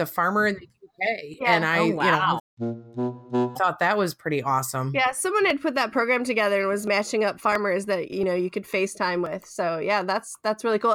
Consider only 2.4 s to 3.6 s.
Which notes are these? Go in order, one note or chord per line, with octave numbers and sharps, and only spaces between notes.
A#2
B2
B2